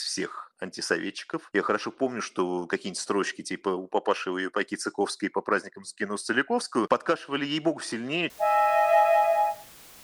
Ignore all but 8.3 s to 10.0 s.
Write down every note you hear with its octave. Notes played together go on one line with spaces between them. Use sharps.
D#5 E5 G#5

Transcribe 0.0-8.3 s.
всех антисоветчиков. Я хорошо помню, что какие-нибудь строчки типа «У папаши и паки Цыковской по праздникам скину Целиковскую» подкашивали ей-богу сильнее,